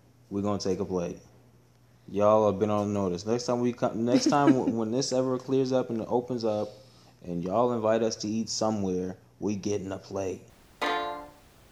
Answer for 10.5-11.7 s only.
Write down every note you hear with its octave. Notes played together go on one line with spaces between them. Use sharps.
D3 F3 B3 D4 F4